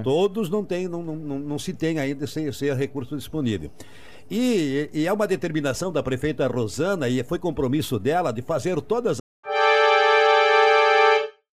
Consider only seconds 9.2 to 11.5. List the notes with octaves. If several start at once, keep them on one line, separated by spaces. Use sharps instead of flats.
G#4 A4 D5 G5